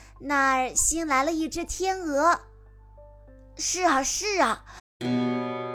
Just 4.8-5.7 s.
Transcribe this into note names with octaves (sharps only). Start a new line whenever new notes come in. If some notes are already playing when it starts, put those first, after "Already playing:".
B2 G3 C#5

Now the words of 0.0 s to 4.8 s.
那儿新来了一只天鹅！是啊，是啊，